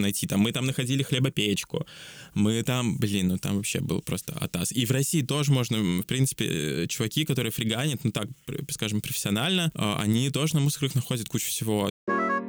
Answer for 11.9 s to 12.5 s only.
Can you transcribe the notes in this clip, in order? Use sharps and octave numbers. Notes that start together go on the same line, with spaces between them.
G3 A#3 C#4 F4 C#5
E5
C#5